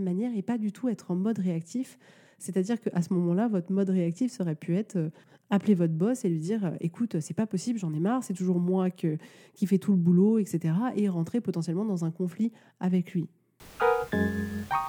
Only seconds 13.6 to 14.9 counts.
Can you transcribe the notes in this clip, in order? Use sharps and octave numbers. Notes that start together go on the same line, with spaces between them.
A#4 B4 F#5 G#5 D#6 F6
F#2 G#3 G#6 A6
G5 A#5 C#6 D#6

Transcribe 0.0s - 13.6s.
manière et pas du tout être en mode réactif. C'est-à-dire qu'à ce moment-là, votre mode réactif serait pu être euh, appeler votre boss et lui dire euh, écoute, c'est pas possible, j'en ai marre, c'est toujours moi qui fais tout le boulot, etc. Et rentrer potentiellement dans un conflit avec lui.